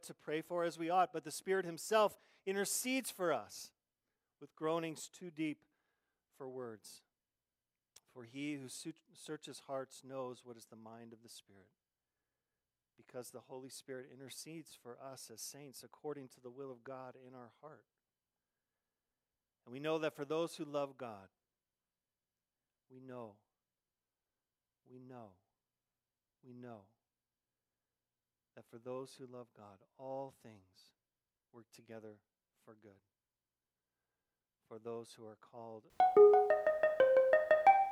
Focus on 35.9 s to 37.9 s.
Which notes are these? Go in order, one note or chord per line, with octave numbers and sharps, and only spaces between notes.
F#5
G#4
F#5
D#5
D#5
D#5
C5
C5
D#5
D#5
G5